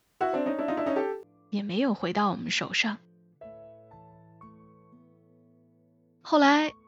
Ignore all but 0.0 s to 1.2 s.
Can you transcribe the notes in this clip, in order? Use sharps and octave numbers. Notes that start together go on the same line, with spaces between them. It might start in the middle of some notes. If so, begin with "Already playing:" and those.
E4 F#4
C4 D4
C#4 D#4
D4 E4
D#4 F4
D4 E4
C#4 D#4
G4 A4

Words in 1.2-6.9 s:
也没有回到我们手上。后来